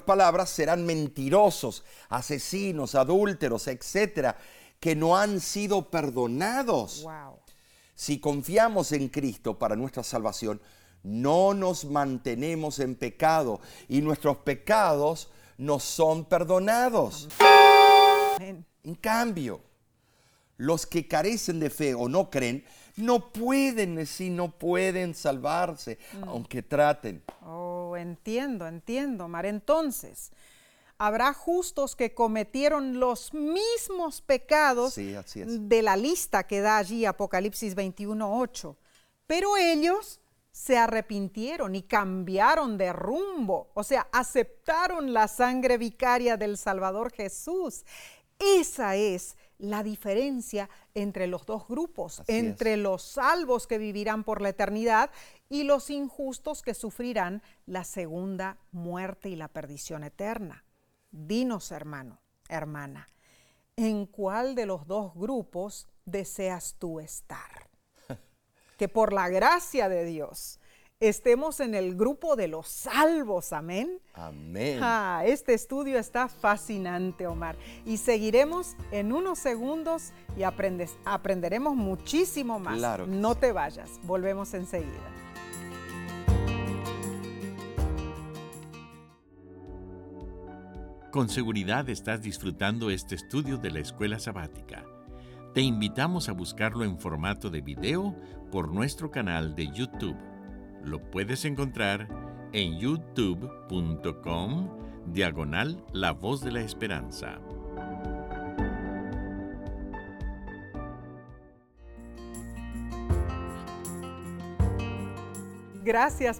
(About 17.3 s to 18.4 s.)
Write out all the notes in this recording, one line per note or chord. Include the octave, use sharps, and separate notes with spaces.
G4 G#4 A#4 C#5 G5 D6